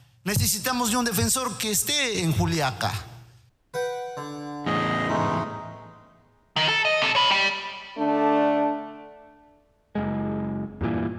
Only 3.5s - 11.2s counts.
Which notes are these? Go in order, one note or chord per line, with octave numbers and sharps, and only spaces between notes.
B4 F#5 G5
D3
E2 A2 G#4 D#5
G#2 G#3 A3 D#4
D#3
A4
D#5
C3 A4
C#5 B5
G3 G5
D3 A3 D4
F#1 G#3
E2 G2 A#2 E3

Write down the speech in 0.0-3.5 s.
Necesitamos de un defensor que esté en Juliaca,